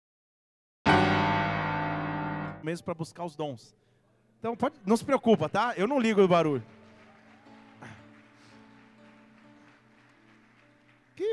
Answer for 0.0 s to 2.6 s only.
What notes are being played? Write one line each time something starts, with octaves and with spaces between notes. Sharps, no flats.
G#1 G2 F#3 G4 F#5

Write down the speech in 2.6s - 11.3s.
mesmo, para buscar os dons. Então pode, não se preocupa, tá? Eu não ligo o barulho. Que